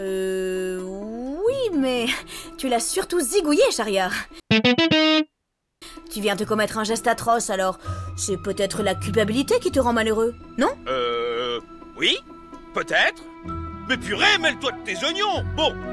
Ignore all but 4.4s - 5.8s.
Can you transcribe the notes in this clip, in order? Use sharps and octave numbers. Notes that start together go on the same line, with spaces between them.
A3
B3
E4
D#4